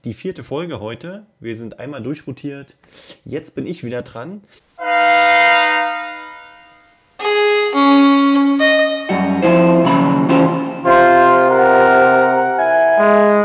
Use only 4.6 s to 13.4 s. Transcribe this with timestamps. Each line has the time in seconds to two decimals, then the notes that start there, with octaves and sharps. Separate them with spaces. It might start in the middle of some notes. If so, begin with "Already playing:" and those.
4.79 D#4 B4 F5
7.20 G#4
7.74 C#4
8.60 D#5
9.09 F#2 G3 F#4
9.42 F2 E3 F3 E4 C5
9.84 D#2 C#3 F#3 B5
10.29 C#3 E3 C#4 F4 G4 C5
10.86 C3 F4 C5
11.50 A#4 F#5
12.58 E4 G#5
12.99 G#3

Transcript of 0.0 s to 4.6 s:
Die vierte Folge heute. Wir sind einmal durchrotiert. Jetzt bin ich wieder dran.